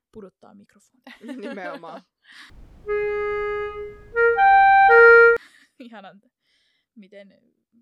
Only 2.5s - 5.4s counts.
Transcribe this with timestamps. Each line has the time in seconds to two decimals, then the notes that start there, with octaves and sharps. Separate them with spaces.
2.86 G#4
4.15 A#4
4.37 G5
4.89 A#4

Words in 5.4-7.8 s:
Ihanan, miten